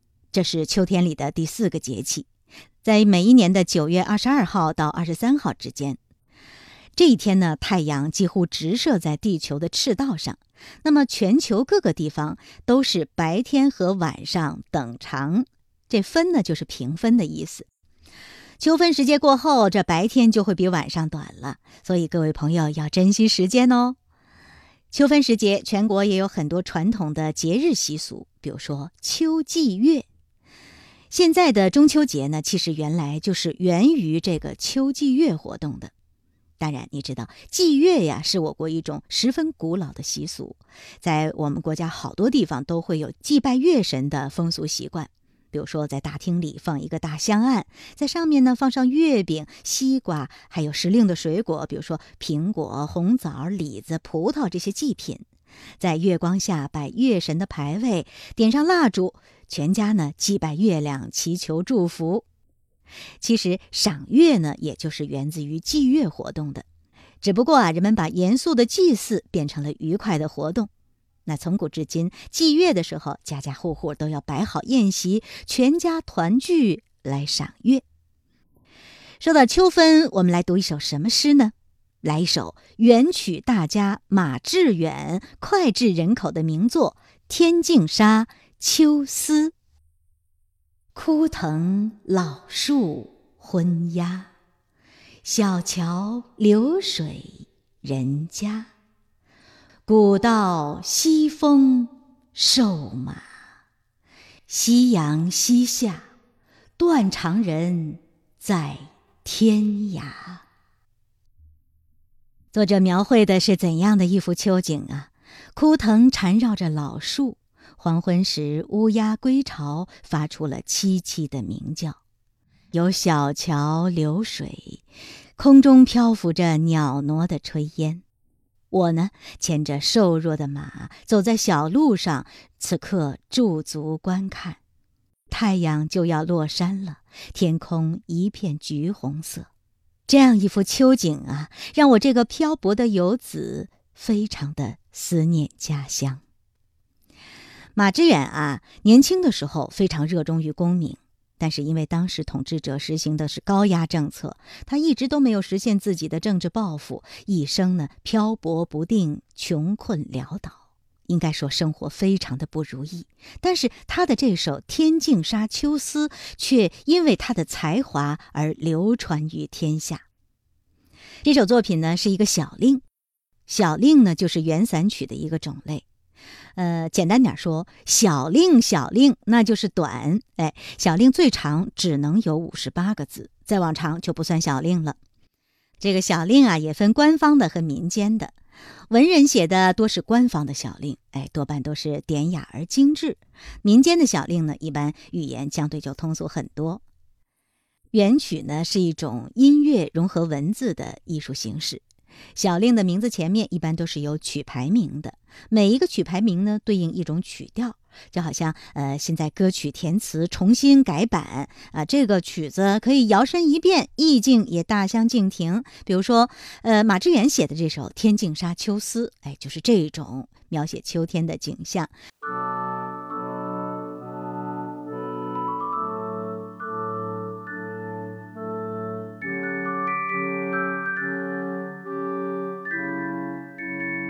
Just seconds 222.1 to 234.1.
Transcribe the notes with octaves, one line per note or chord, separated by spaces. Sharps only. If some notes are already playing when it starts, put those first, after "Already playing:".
B2 F#3 B3 D4 A4 D6 F#6
B2 F#3 B3 D4 A4 C#6 E6
B2 F#3 B3 D4 A4
B2 F#3 B3 D4 A4
B5
C#6
D6
A2 F#3 A3 D4 A4 C#6 E6
A2 F#3 A3 D4 A4 D6 F#6
A2 F#3 A3 D4 A4 F#6 A6
A2 F#3 A3 D4 A4
D3 F#3 C#4 G4 A6 C#7
F#6 A6
D6 F#6
B6 D7
D3 F#3 C#4 G4 B6 D7
E6 G6
G6
D3 F#3 C#4 G4 F#6 A6
D3 F#3 C#4 G4
A6
C#3 F#3 C#4 E4 G6 B6
C#3 F#3 C#4 E4 A6 C#7
A6 C#7